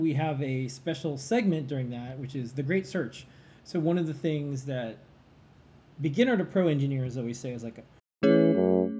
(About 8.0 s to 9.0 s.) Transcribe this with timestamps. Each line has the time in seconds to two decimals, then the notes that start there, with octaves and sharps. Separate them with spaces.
8.23 E3 A3 C#4 G#4 C#5
8.55 F#2